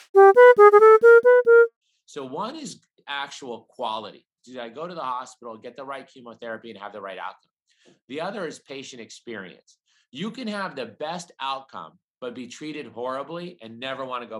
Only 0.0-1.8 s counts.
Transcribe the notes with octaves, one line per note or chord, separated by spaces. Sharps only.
G4
B4
G#4
G#4
A4
A#4
B4
A#4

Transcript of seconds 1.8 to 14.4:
So, one is actual quality. Did I go to the hospital, get the right chemotherapy, and have the right outcome? The other is patient experience. You can have the best outcome, but be treated horribly and never want to go